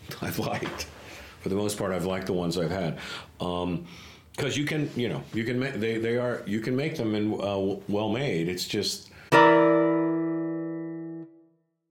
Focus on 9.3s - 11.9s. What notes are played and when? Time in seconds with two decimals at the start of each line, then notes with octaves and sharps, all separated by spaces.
9.32 E3 E4 A#4 D5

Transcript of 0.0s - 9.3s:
I've liked. For the most part, I've liked the ones I've had. Um, because you can you know you can make they, they are you can make them and uh, well made it's just